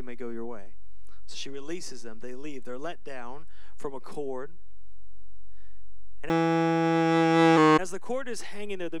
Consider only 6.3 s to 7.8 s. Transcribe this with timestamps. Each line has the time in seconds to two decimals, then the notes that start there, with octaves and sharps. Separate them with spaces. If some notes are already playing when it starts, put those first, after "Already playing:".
Already playing: E3
7.57 D#3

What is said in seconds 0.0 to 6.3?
may go your way. So she releases them. They leave. They're let down from a cord. And